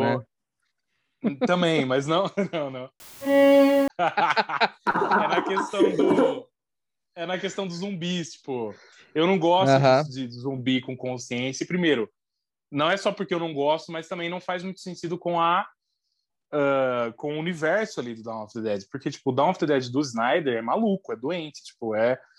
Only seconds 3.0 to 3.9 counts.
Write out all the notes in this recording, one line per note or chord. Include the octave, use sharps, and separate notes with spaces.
C#4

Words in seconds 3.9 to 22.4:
é na questão do... É na questão dos zumbis, tipo... Eu não gosto uh -huh. de, de zumbi com consciência. Primeiro, não é só porque eu não gosto, mas também não faz muito sentido com a uh, com o universo ali do Dawn of the Dead, porque tipo, o Dawn of the Dead do Snyder é maluco, é doente, tipo, é